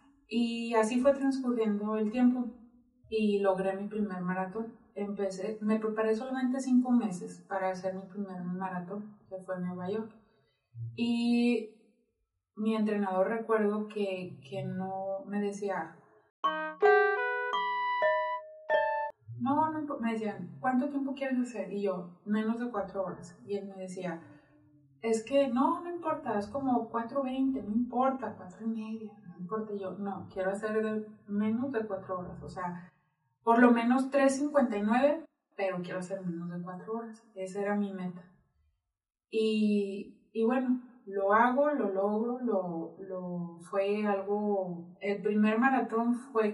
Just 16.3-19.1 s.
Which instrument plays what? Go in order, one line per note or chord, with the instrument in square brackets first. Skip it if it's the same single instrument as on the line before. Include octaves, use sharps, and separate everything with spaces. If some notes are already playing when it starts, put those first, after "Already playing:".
[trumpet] D#4 [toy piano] C#6
[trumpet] G4 [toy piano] G#4 F#5
[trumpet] B4
[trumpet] B5 [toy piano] D6
[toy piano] D#5
[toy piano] D5 D#5 [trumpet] A5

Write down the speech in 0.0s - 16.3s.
Y así fue transcurriendo el tiempo y logré mi primer maratón. Empecé, me preparé solamente cinco meses para hacer mi primer maratón, que fue en Nueva York. Y mi entrenador recuerdo que, que no me decía,